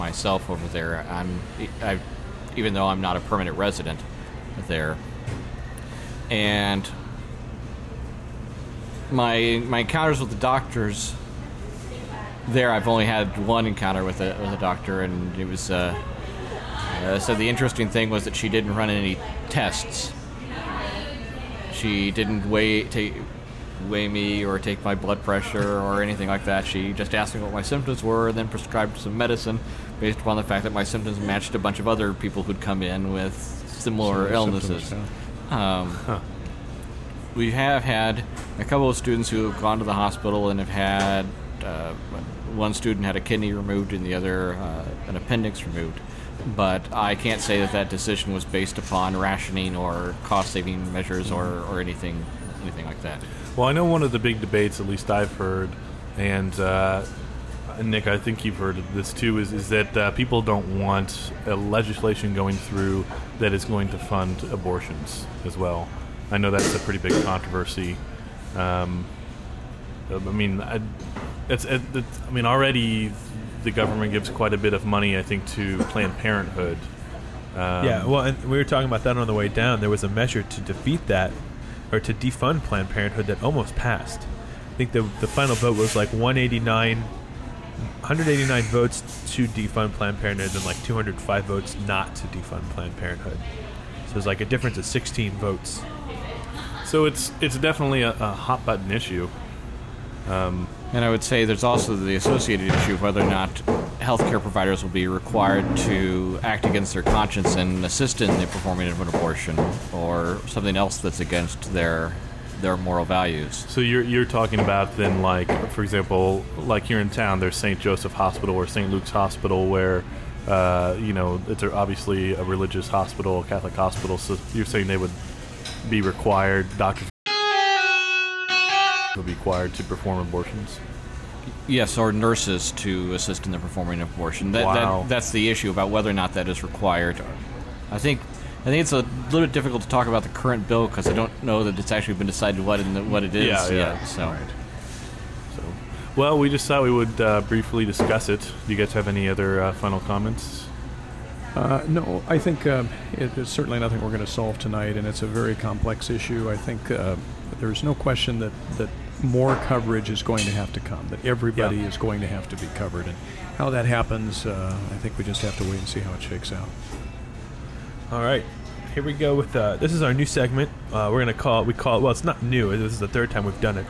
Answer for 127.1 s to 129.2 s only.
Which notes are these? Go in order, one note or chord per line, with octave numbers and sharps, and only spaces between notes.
G#4
G4
F#4
F#4
G4
F#4